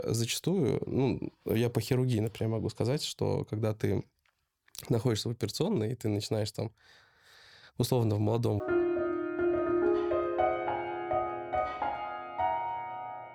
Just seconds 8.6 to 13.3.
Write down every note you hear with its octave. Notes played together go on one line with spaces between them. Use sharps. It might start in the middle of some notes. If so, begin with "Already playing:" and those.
Already playing: D#4 F#4
F4
D#4
F4
D#4
F4
F4 G#4
C5 D#5
D#5 F#5
F5 G#5
D#5 F#5
D#5 F#5
F5 G#5
F#5 A#5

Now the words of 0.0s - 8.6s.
зачастую, ну, я по хирургии, например, могу сказать, что когда ты находишься в операционной, и ты начинаешь там условно в молодом